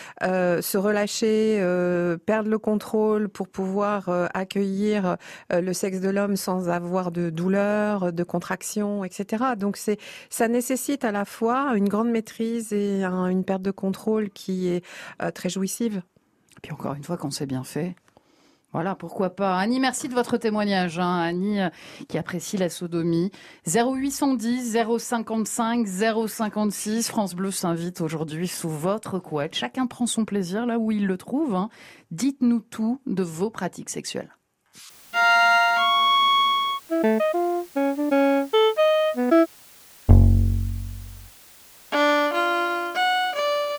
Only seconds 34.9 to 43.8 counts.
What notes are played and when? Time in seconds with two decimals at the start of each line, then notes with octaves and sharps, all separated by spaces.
35.14 F5 A#5
35.78 C#6
36.91 E4
37.04 A3
37.20 D#5
37.34 F4
37.76 C#4
37.97 D4
38.11 C#4
38.54 A4
38.78 D#5
39.16 B3
39.31 E4
40.09 F#1
41.92 D4
42.33 F4
42.95 F#5
43.35 D5